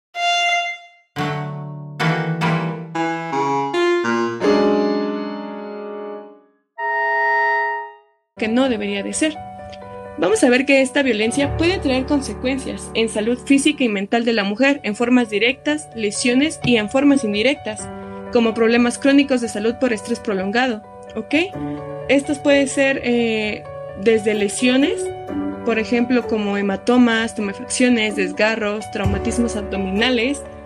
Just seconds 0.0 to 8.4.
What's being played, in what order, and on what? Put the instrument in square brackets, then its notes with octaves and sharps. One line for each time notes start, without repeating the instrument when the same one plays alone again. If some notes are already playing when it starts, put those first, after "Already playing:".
[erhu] F5
[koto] D3 F#3 A3
D#3 E3 A#3 F#4 A4
E3 F3 G3 A#3 A4
[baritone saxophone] E3
C#3
F4
A#2
[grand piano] F#3 G#3 C#4 D4 G#4
[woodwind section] G#4 E5 A#5